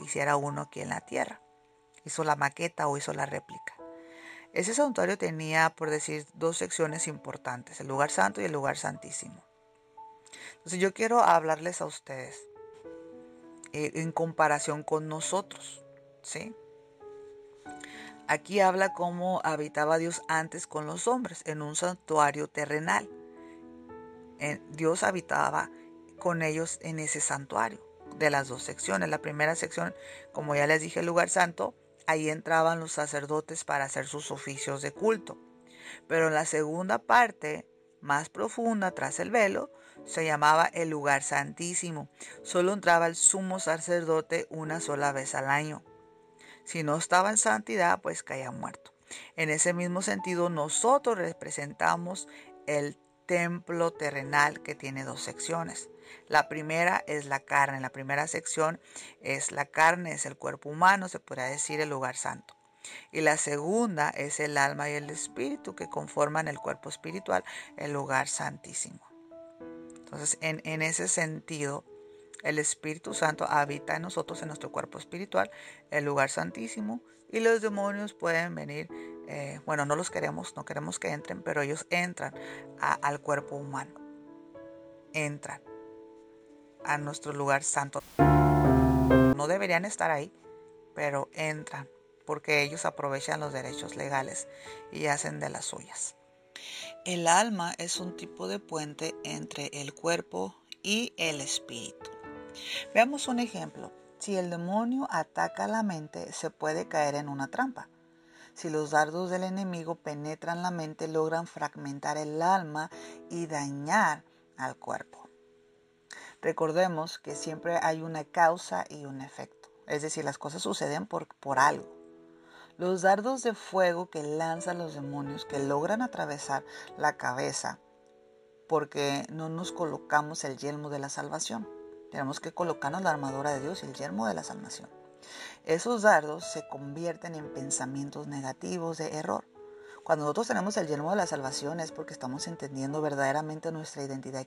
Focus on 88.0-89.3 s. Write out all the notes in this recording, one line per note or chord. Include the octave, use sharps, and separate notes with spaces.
D2 D3 F4
D2 C3
C3 C5